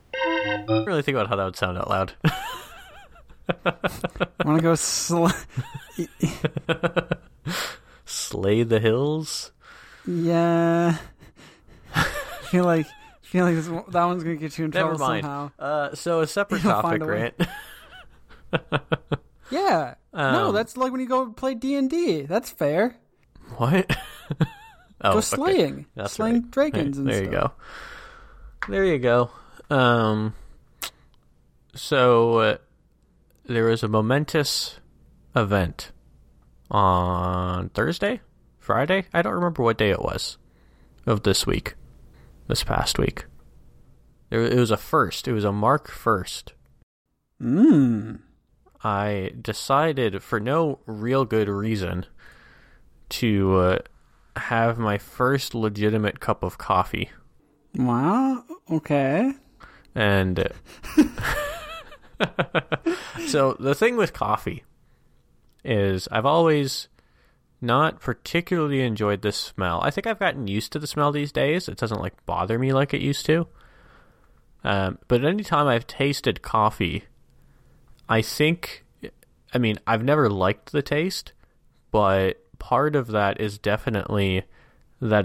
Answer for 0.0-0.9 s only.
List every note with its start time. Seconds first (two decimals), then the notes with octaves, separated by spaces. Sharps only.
0.13 C5 A#5
0.25 E4
0.41 G#2
0.68 A2 D#6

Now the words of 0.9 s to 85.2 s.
really think about how that would sound out loud. Want to go sl- Slay the hills. Yeah. I feel like feel like this, that one's gonna get you in Never trouble mind. somehow. Uh, so a separate You'll topic, find a way. Grant. Yeah. no, Um, that's like when you go play D and D. That's fair. What? oh, Go okay. slaying, That's slaying right. dragons and there you go. There you go. Um, so uh, there was a momentous event on Thursday, Friday. I don't remember what day it was of this week, this past week. There, it was a first. It was a Mark first. Mmm. I decided, for no real good reason, to uh, have my first legitimate cup of coffee. Wow. Okay. And uh, so the thing with coffee is I've always not particularly enjoyed the smell. I think I've gotten used to the smell these days. It doesn't like bother me like it used to. Um, but anytime I've tasted coffee, I think, I mean, I've never liked the taste, but part of that is definitely that